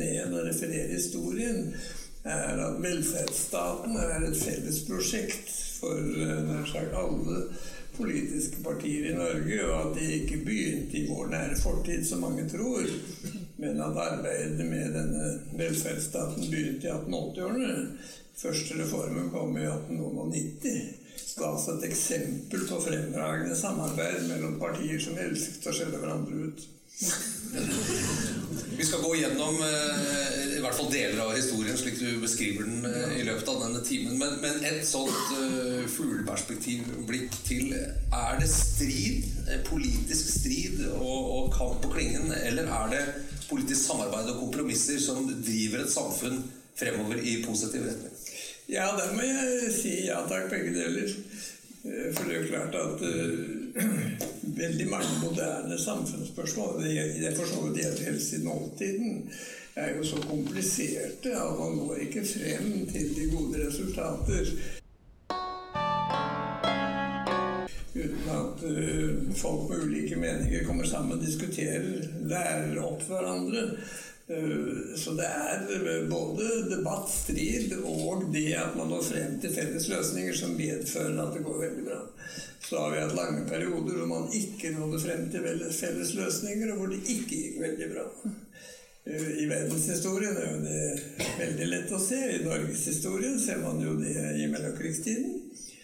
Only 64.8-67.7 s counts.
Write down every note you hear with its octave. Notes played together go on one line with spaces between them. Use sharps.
F#4
E1 D5 A5
D3 A3 C4 C#4
C2 C#4 E5 F5
F3 F#4 C#5 D5